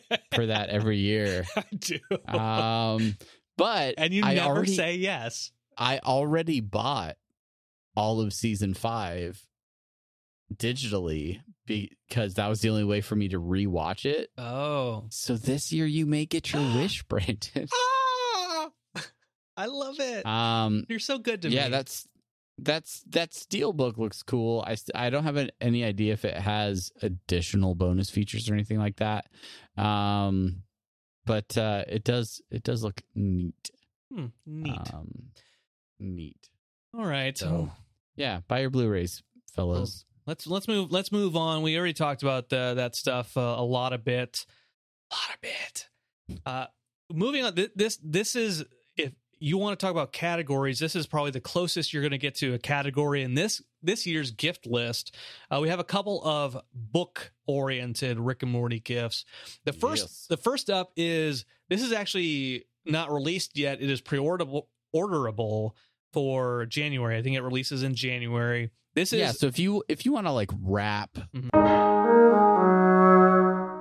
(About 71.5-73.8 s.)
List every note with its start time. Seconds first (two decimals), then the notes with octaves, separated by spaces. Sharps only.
71.53 G#3 D#4
72.04 A#3
72.30 G#3
72.56 F#3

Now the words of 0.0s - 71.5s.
for that every year. I do. Um, but and you I never already, say yes. I already bought all of season five digitally because that was the only way for me to rewatch it. Oh. So this year you may get your wish, Brandon. I love it. Um, You're so good to yeah, me. Yeah, that's that's that steelbook looks cool. I I don't have an, any idea if it has additional bonus features or anything like that. Um, but uh, it does it does look neat. Hmm, neat. Um, neat. All right. So yeah, buy your Blu-rays, fellas. let's let's move let's move on. We already talked about the, that stuff uh, a lot a bit, a lot of bit. Uh, moving on. Th- This this is you want to talk about categories, this is probably the closest you're going to get to a category in this this year's gift list. Uh, we have a couple of book oriented Rick and Morty gifts. The first Yes. the first up is this is actually not released yet. It is pre-orderable orderable for January. I think it releases in January. This is yeah, so if you if you want to like wrap Mhm.